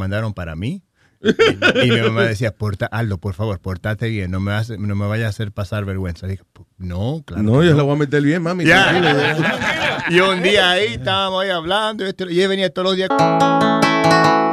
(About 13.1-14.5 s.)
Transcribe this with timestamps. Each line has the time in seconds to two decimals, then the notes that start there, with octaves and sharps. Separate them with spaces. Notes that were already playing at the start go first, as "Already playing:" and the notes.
Already playing: A3 C#4
13.19 E3
13.40 C#4
13.61 A3
13.82 A3 E4
14.04 E3
14.11 F#4
14.24 E3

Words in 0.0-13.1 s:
mandaron para mí. Y, y mi mamá decía, Porta, Aldo, por favor, portate bien, no me, hace- no me vayas a hacer pasar vergüenza. Dije, no, claro. No, yo la voy a meter bien, mami. Ya. Y un día ahí estábamos ahí hablando, y, y él venía todos los días